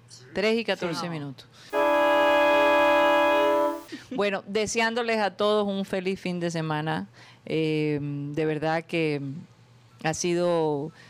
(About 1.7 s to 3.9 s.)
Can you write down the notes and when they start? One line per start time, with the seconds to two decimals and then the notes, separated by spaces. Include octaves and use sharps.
1.73 D4 E4 G#4